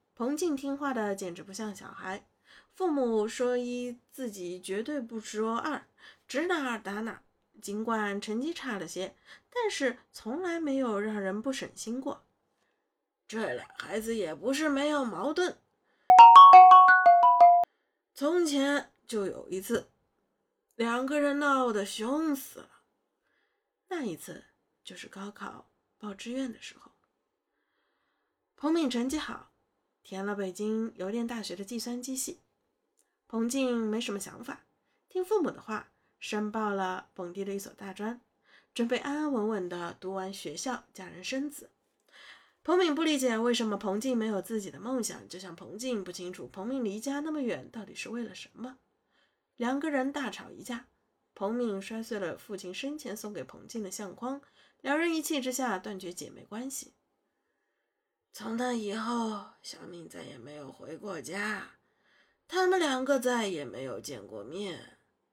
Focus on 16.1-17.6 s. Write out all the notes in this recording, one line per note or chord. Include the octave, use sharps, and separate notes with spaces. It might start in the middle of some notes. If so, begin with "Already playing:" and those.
Already playing: F#5
A#5
C#6
F#5
C#6
F#6
F5
B5
F5